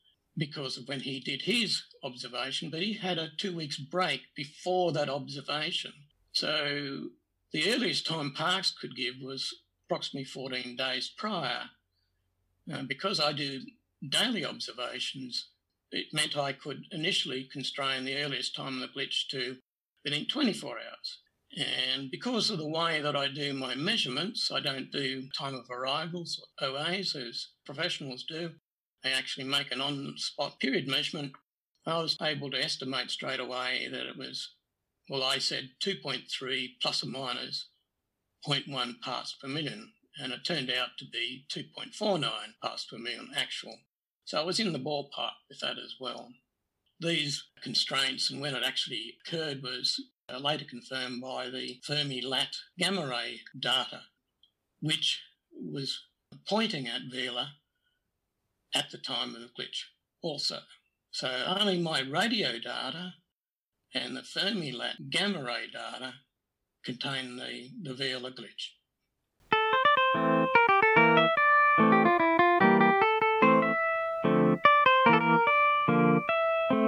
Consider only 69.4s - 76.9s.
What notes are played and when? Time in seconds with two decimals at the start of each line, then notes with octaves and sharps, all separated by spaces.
69.53 A4
69.73 C5
69.85 D5
69.97 C5
70.14 E3 A3 C4
70.55 A#4
70.69 G4
70.82 A4
70.96 E3 A#3 A#4
71.17 E5
71.37 D5
71.78 E3 A3 C4
71.92 G4
72.05 F4
72.20 E4
72.39 F4
72.60 E3 G3 A#3 G4
72.81 G4
73.02 A4
73.22 A4
73.42 E3 A3 C4 C5
73.62 E5
74.24 D3 F3 A3 C4
74.65 D5
74.86 C5
75.06 A#3 A#4
75.09 E3 A4
75.21 A#4
75.47 D5
75.88 D3 F3 A#3
76.29 E5
76.70 A3 C4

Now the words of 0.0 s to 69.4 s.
because of when he did his observation, but he had a two weeks break before that observation. So the earliest time Parkes could give was approximately 14 days prior. Now, because I do daily observations, it meant I could initially constrain the earliest time of the glitch to within 24 hours. And because of the way that I do my measurements, I don't do time of arrivals OAs as professionals do. I actually make an on spot period measurement. I was able to estimate straight away that it was, well, I said 2.3 plus or minus 0.1 parts per million. And it turned out to be 2.49 parts per million actual. So I was in the ballpark with that as well. These constraints and when it actually occurred was later confirmed by the Fermi Lat gamma ray data, which was pointing at Vela at the time of the glitch also. So only my radio data and the Fermi Lat gamma ray data contain the, the Vela glitch.